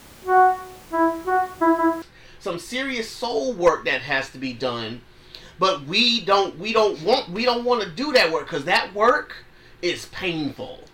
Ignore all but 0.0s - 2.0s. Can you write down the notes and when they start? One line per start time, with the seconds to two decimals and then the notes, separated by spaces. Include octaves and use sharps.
0.25 F#4
0.92 E4
1.26 F#4
1.61 E4
1.78 E4